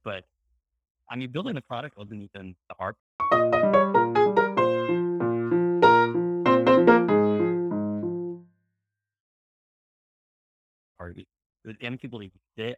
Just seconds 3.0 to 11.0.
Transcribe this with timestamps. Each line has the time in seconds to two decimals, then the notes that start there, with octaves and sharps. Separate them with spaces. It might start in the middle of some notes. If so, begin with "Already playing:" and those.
3.20 C#6
3.31 A#2 D#5 D#6
3.52 D#5 D#6
3.63 G3
3.73 C#5 C#6
3.94 A#2 A#4 A#5
4.15 G#4 G#5
4.26 G3
4.36 A#4 A#5
4.57 A#2 C5 C6
4.88 F3
5.20 A#2
5.51 F3
5.82 A#2 A#4 A#5
6.14 F3
6.46 A#2 C4 C5
6.67 C4 C5
6.77 F3
6.87 A#3 A#4
7.08 G#2 G#4
7.39 F3
7.71 G#2
8.02 F3